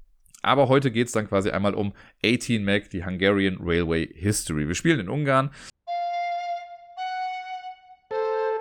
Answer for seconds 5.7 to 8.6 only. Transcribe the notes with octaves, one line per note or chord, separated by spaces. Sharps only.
F5
F#5
A4 C5